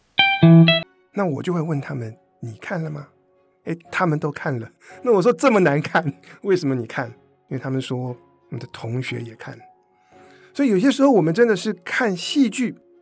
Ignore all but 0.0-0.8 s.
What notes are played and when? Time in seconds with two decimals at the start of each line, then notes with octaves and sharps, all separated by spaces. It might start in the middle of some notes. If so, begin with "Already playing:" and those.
0.19 G5
0.43 E3
0.68 E5